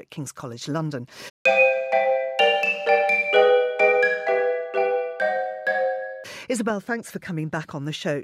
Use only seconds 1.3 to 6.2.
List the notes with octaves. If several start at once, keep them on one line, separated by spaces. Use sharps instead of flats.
C5 E5 G5 D#7
C5 E5 G5
A#4 D5 G5 F7
E7
A#4 D5 G5
D7
G#4 B4 D#5 G5
G#4 B4 D#5 G5 D7
G#6
G4 B4 E5 G5
G4 B4 E5 G5
C5 D#5 F#5 G6
C5 D#5 F#5 G#6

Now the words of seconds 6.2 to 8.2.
Isabel, thanks for coming back on the show.